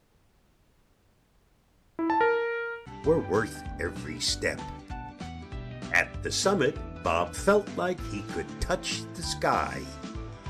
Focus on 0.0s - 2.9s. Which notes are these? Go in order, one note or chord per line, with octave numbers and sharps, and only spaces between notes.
E4
A5
A#4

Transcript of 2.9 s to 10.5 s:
were worth every step. At the summit, Bob felt like he could touch the sky.